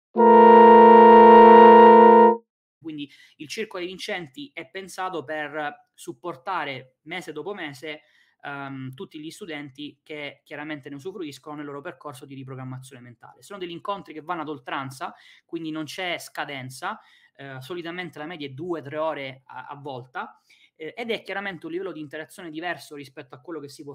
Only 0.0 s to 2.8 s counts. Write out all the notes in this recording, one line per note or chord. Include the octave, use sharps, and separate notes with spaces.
A3 F4 A#4 B4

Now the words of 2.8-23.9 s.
Quindi il Circo dei Vincenti è pensato per supportare mese dopo mese um, tutti gli studenti che chiaramente ne usufruiscono nel loro percorso di riprogrammazione mentale. Sono degli incontri che vanno ad oltranza, quindi non c'è scadenza, eh, solitamente la media è due o tre ore a, a volta eh, ed è chiaramente un livello di interazione diverso rispetto a quello che si può